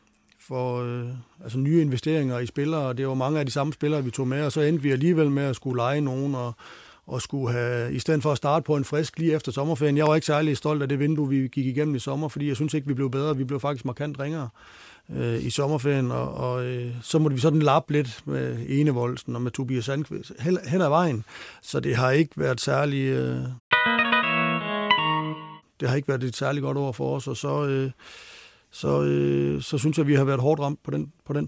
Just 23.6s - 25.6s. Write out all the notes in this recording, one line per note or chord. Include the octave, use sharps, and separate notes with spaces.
B4 D#5
A#3
D#5
C#5
B4 D#5
E3 C#5 E5
G#3
B5
D#3 A#5 C#6